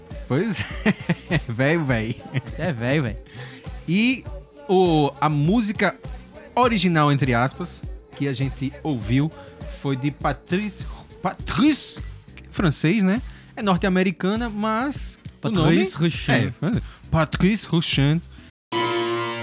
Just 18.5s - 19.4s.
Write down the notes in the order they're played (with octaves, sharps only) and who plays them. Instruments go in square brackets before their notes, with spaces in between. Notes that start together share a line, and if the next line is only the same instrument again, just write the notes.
[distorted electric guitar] A#2 [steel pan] F4 B5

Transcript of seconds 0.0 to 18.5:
Pois é, velho, velho. É velho, velho. E o, a música original, entre aspas, que a gente ouviu foi de Patrice. Patrice, francês, né? É norte-americana, mas. Patrice Rushen. É, Patrice Rushen,